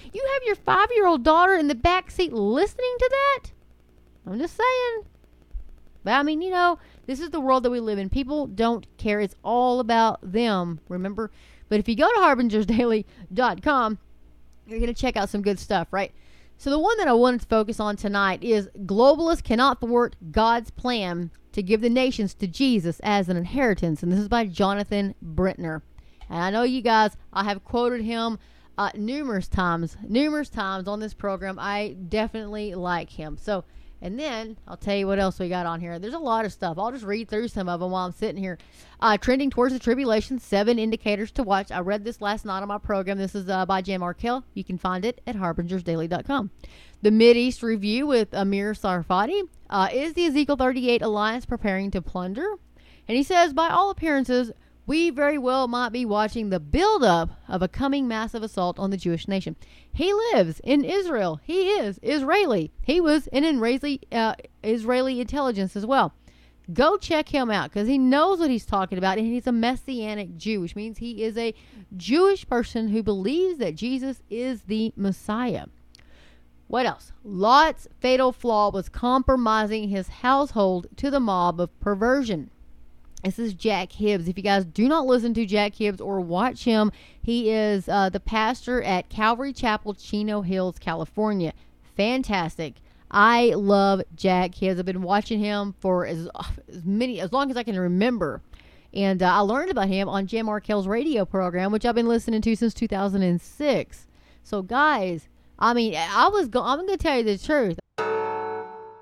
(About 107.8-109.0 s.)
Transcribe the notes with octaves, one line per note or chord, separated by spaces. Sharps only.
G#2 F#3 A4